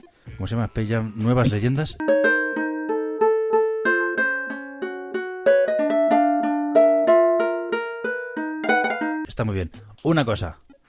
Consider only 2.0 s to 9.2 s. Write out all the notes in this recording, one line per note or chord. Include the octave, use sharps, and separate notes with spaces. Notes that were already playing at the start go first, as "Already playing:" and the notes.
Already playing: D#4
C#5
A#4 C5
D#4
A4
A4
A4
F4 C5
C#4 C5
C#4
F#4
F#4
B4 C#5
D#5
D4
E5
D4 F5
D4
A#4 E5
F4 E5
A#4
A#4
B4
D#4
F5
B4 F#5
F#5
F5
D#4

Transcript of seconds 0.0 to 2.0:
¿Cómo se llama? Space Jam Nuevas Leyendas.